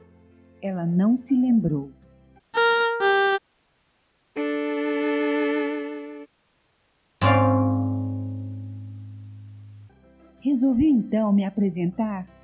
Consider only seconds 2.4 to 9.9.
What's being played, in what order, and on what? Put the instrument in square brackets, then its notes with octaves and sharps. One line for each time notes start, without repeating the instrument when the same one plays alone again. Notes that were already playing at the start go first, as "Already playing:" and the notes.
[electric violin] A#4
G4
D4 A4
[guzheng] G#2 C4 C#4 D5 F5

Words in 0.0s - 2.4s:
ela não se lembrou.